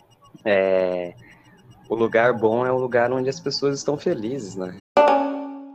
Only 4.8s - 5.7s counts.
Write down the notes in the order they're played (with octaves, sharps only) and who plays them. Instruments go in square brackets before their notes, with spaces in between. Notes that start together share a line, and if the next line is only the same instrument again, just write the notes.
[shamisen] D4
C#4